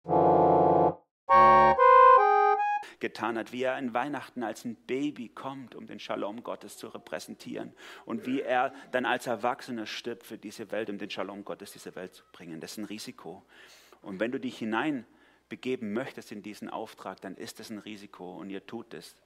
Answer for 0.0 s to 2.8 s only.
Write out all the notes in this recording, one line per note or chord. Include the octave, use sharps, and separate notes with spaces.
F#2 D3 E3 F3
D2 C#5 G5 A#5 C#6
B4 C5 C6
G#4 G5
G#5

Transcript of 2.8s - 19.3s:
getan hat, wie er in Weihnachten als ein Baby kommt, um den Shalom Gottes zu repräsentieren und wie er dann als Erwachsener stirbt für diese Welt, um den Shalom Gottes dieser Welt zu bringen. Das ist ein Risiko. Und wenn du dich hinein begeben möchtest in diesen Auftrag, dann ist das ein Risiko und ihr tut es.